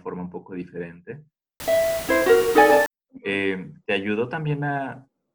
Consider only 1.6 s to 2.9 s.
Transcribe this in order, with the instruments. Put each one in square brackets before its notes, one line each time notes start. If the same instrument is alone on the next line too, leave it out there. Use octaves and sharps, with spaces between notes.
[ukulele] E5
E4 C5
F#4 A#4
D#4 A4 D5 G#5
D5 A5